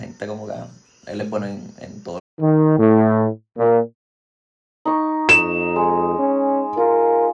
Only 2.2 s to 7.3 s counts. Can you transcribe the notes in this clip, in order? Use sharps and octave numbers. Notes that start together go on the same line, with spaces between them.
D#3
A2
A#2
D#4 C#6
F2 E7
G#3
C#4
F4 A#4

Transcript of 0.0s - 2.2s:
gente como que él es bueno en, en todo